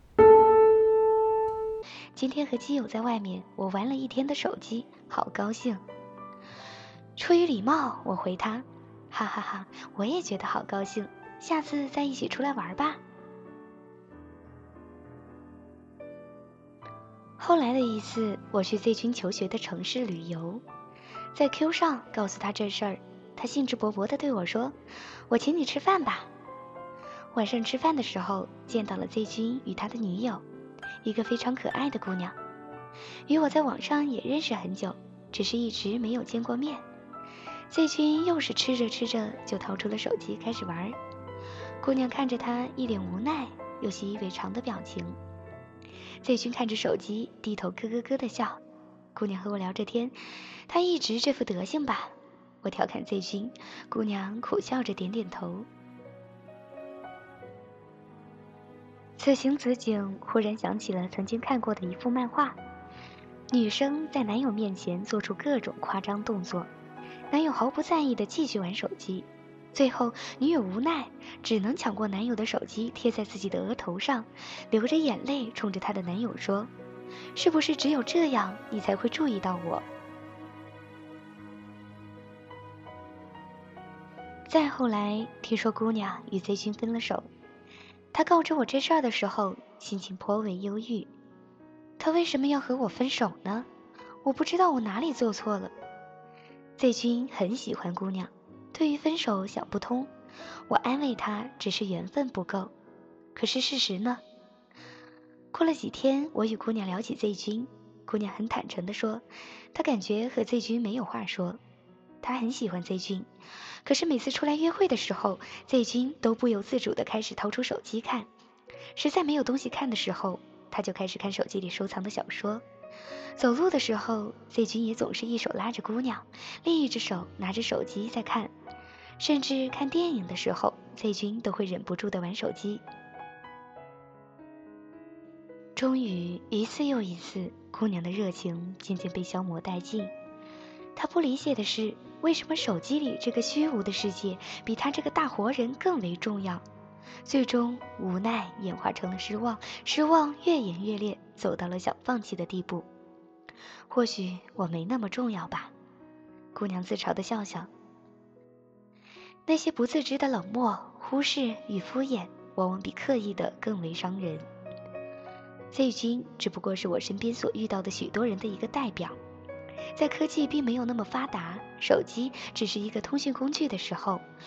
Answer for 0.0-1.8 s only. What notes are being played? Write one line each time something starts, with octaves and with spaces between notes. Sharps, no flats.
A4